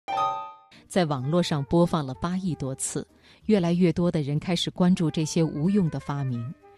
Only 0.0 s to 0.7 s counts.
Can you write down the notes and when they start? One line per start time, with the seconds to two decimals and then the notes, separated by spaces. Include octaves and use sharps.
0.08 G5
0.12 A5
0.17 D#6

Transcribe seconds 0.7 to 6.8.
在网络上播放了八亿多次，越来越多的人开始关注这些无用的发明，